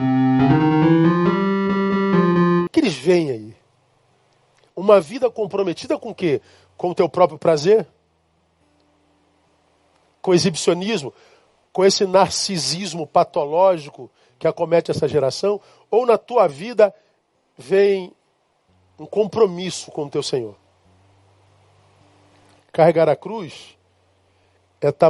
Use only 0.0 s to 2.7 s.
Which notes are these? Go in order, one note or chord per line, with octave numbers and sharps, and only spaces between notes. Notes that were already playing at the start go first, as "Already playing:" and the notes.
Already playing: C3 C4
C#3 C#4
D#3 D#4
D#3 D#4
D#3 D#4
E3 E4
F3 F4
G3 G4
G3 G4
G3 G4
F3 F4
F3 F4